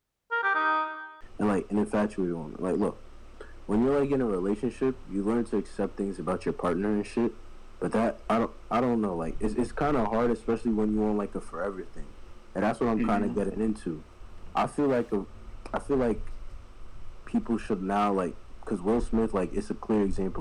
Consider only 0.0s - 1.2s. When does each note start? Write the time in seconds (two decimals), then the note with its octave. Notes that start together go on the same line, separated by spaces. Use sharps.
0.32 A#4
0.43 G4
0.55 D#4